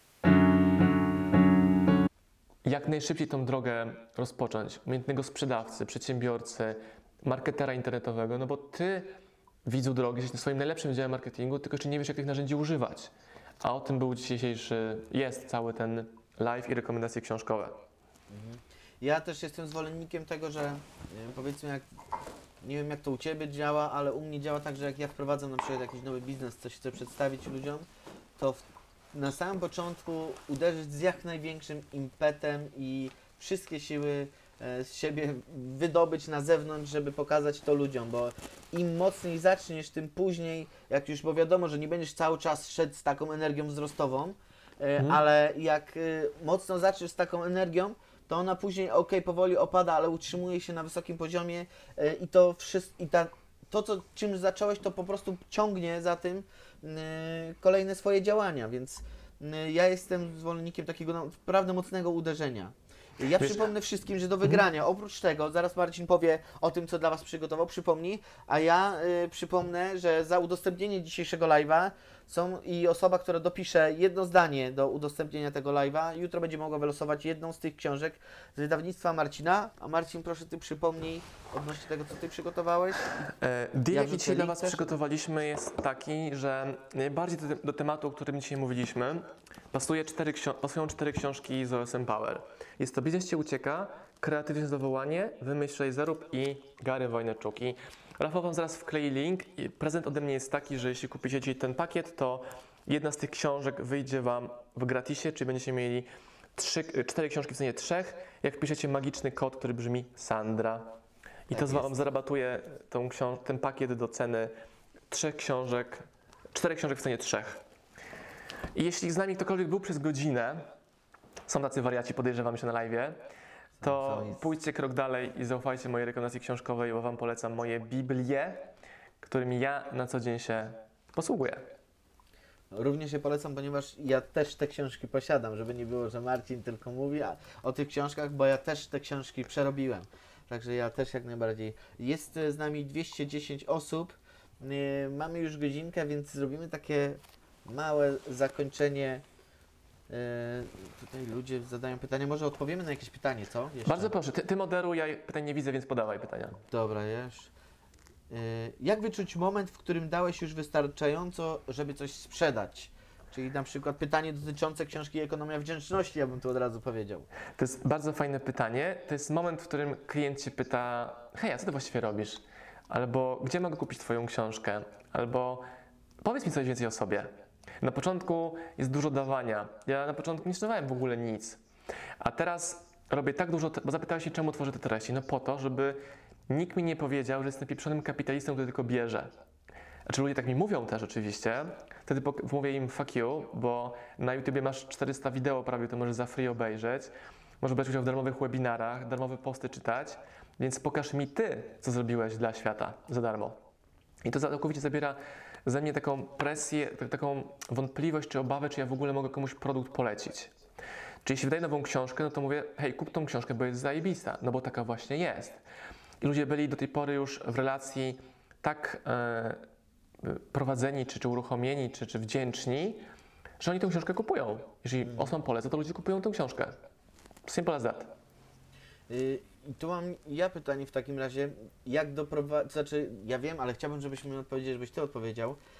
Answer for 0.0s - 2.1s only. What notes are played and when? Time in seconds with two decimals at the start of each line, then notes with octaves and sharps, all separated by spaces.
0.24 F#2 D3 F#3 C#4
0.79 F#2 D3 F#3 C#4
1.32 F#2 D3 F#3 C#4
1.87 D3 F#3 C#4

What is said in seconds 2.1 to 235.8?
jak najszybciej tą drogę rozpocząć. Umiejętnego sprzedawcy, przedsiębiorcy, marketera internetowego, no bo Ty, widzu drogi, jesteś na swoim najlepszym dziale marketingu, tylko czy nie wiesz, jak tych narzędzi używać. A o tym był dzisiejszy, jest cały ten live i rekomendacje książkowe. Ja też jestem zwolennikiem tego, że powiedzmy jak nie wiem jak to u Ciebie działa, ale u mnie działa tak, że jak ja wprowadzam na przykład jakiś nowy biznes, coś chcę przedstawić ludziom, to na samym początku uderzyć z jak największym impetem i wszystkie siły e, z siebie wydobyć na zewnątrz, żeby pokazać to ludziom, bo im mocniej zaczniesz, tym później, jak już, bo wiadomo, że nie będziesz cały czas szedł z taką energią wzrostową, e, Mhm. ale jak e, mocno zaczniesz z taką energią, to ona później, ok, powoli opada, ale utrzymuje się na wysokim poziomie i to wszystko, i ta, to, co, czym zacząłeś, to po prostu ciągnie za tym e, kolejne swoje działania, więc e, ja jestem zwolennikiem takiego naprawdę mocnego uderzenia. Ja Wiesz- przypomnę wszystkim, że do wygrania, oprócz tego, zaraz Marcin powie o tym, co dla Was przygotował, przypomnij, a ja y, przypomnę, że za udostępnienie dzisiejszego live'a są i osoba, która dopisze jedno zdanie do udostępnienia tego live'a, jutro będzie mogła wylosować jedną z tych książek z wydawnictwa Marcina. A Marcin, proszę Ty przypomnij odnośnie tego, co Ty przygotowałeś. E, Deal, Ja jaki dzisiaj dla Was też. przygotowaliśmy, jest taki, że najbardziej do, do tematu, o którym dzisiaj mówiliśmy, pasuje cztery pasują cztery książki z OSM Power. Jest to Biznes Cię ucieka, Kreatywne zawołanie, Wymyśl, zarób i Gary Wojneczuk. I Rafał Wam zaraz wklei link. I prezent ode mnie jest taki, że jeśli kupicie dzisiaj ten pakiet, to jedna z tych książek wyjdzie Wam w gratisie, czyli będziecie mieli trzy, cztery książki w cenie trzech, jak piszecie magiczny kod, który brzmi Sandra. I Tak to jest. Wam zarabatuje tą książ- ten pakiet do ceny trzech książek, czterech książek w cenie trzech. I jeśli z nami ktokolwiek był przez godzinę, są tacy wariaci, podejrzewam się na live, to pójdźcie krok dalej i zaufajcie mojej rekomendacji książkowej, bo Wam polecam moje Biblie, którymi ja na co dzień się posługuję. Również je polecam, ponieważ ja też te książki posiadam, żeby nie było, że Marcin tylko mówi o tych książkach, bo ja też te książki przerobiłem. Także ja też jak najbardziej. Jest z nami 210 osób. E, Mamy już godzinkę, więc zrobimy takie małe zakończenie. E, Tutaj ludzie zadają pytania. Może odpowiemy na jakieś pytanie, co? Jeszcze? Bardzo proszę, ty, ty moderuj, ja pytań nie widzę, więc podawaj pytania. Dobra, już. Yy, Jak wyczuć moment, w którym dałeś już wystarczająco, żeby coś sprzedać? Czyli na przykład pytanie dotyczące książki Ekonomia Wdzięczności, ja bym tu od razu powiedział. To jest bardzo fajne pytanie. To jest moment, w którym klient cię pyta: Hej, a co ty właściwie robisz? Albo gdzie mogę kupić Twoją książkę? Albo powiedz mi coś więcej o sobie. Na początku jest dużo dawania. Ja na początku nie sprzedawałem w ogóle nic. A teraz robię tak dużo, bo zapytałeś się, czemu tworzę te treści. No po to, żeby nikt mi nie powiedział, że jestem pieprzonym kapitalistą, który tylko bierze. Znaczy ludzie tak mi mówią też oczywiście, wtedy mówię im fuck you, bo na YouTubie masz 400 wideo prawie, to możesz za free obejrzeć, możesz brać udział w darmowych webinarach, darmowe posty czytać, więc pokaż mi ty, co zrobiłeś dla świata za darmo. I to całkowicie zabiera ze mnie taką presję, tak- taką wątpliwość czy obawę, czy ja w ogóle mogę komuś produkt polecić. Czy jeśli wydaję nową książkę, no to mówię, hej, kup tą książkę, bo jest zajebista, no bo taka właśnie jest. I ludzie byli do tej pory już w relacji tak e, prowadzeni, czy, czy uruchomieni, czy, czy wdzięczni, że oni tę książkę kupują. Jeżeli Osman poleca, to ludzie kupują tę książkę. Simple as that. Yy, I tu mam ja pytanie w takim razie, jak doprowadzić, znaczy ja wiem, ale chciałbym, żebyś mi odpowiedział, żebyś Ty odpowiedział,